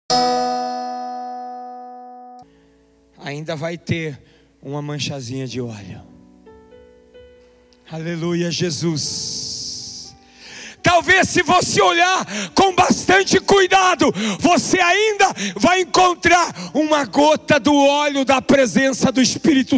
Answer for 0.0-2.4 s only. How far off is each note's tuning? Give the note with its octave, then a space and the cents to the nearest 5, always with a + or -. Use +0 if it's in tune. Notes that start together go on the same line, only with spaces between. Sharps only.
B3 +5 E4 -25 E5 -45